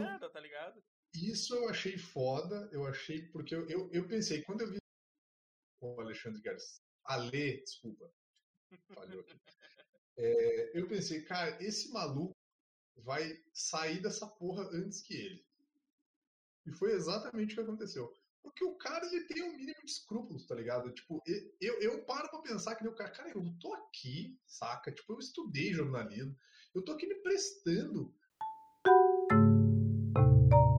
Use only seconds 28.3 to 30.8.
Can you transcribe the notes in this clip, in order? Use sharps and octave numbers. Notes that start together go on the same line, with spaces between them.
A5
F#4 G4 F#5 B5
G#2 C#3 A3 E6 A6
D#2 A2 C3
D5 A#5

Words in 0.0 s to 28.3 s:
merda, tá ligado? Isso eu achei foda, eu achei, porque eu, eu, eu pensei, quando eu vi o Alexandre Garcia, Ale, desculpa, falhou aqui. É, eu pensei, cara, esse maluco vai sair dessa porra antes que ele. E foi exatamente o que aconteceu. Porque o cara, ele tem um mínimo de escrúpulos, tá ligado? Tipo, eu, eu paro pra pensar que o cara, cara, eu tô aqui, saca? Tipo, eu estudei jornalismo, eu tô aqui me prestando